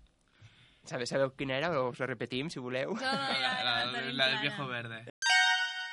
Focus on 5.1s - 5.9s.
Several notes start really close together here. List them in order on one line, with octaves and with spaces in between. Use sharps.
G6 A#5 F#5